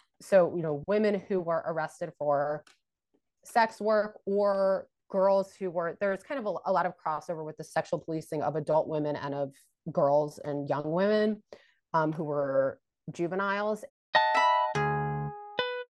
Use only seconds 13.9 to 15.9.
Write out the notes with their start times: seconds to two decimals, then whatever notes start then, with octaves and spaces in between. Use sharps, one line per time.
14.15 D#5 F#5 A5
14.35 E5 B5
14.75 D2 G#4
15.59 B4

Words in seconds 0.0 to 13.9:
so you know women who were arrested for sex work or girls who were there's kind of a, a lot of crossover with the sexual policing of adult women and of girls and young women um, who were juveniles.